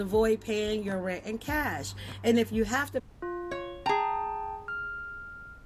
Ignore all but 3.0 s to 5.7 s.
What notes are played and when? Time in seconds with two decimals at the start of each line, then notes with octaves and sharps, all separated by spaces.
3.22 F4
3.51 C#5
3.86 G#4 G5 A5 A#5
4.68 F6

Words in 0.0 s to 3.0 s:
avoid paying your rent in cash. And if you have to